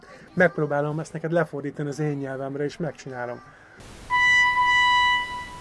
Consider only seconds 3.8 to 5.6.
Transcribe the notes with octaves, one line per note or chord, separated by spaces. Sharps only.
B5
B5